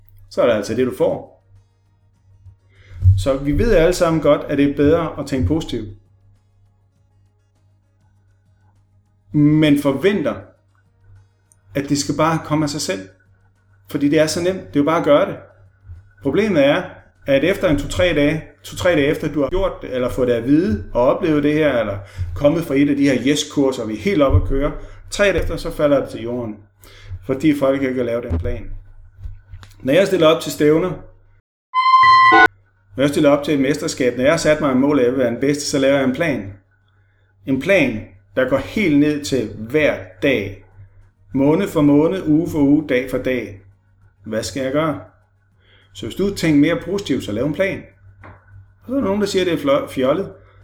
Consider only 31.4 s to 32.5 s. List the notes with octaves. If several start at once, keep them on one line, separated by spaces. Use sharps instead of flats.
C6
B6
E4 A4 F#5 G5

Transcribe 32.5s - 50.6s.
når jeg stiller op til et mesterskab, når jeg har sat mig en mål af at være den bedste, så laver jeg en plan. En plan, der går helt ned til hver dag. Måned for måned, uge for uge, dag for dag. Hvad skal jeg gøre? Så hvis du tænker mere positivt, så lav en plan. Og så er der nogen, der siger, at det er fjollet.